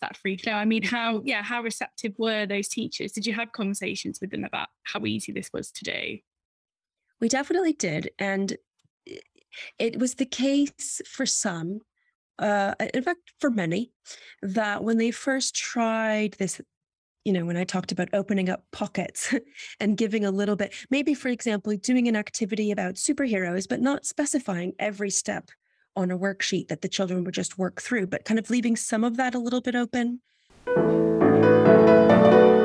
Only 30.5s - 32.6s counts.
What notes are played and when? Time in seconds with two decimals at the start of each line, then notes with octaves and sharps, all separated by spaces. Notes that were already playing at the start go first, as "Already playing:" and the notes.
30.67 B4
30.76 E2 E3 A3 E4 A4
31.21 A1 A2 E3 A3 D4 F#4
31.43 F#4 B4
31.65 F#1 F#2 E3 A3 B4 E5
31.87 B4 E5
32.09 B1 B2 A3 A4 D5
32.25 D5
32.31 F#4 B4